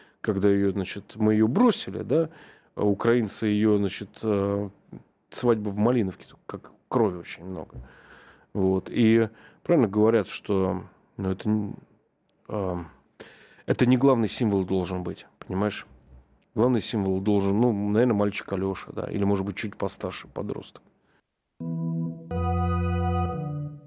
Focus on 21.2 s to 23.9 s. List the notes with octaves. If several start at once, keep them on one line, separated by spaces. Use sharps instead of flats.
E3 B3
F2 F3 B4 F#5 D#6
D3